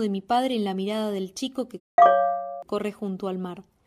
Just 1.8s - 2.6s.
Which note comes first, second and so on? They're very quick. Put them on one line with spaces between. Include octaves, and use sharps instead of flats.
F5 D6 C#5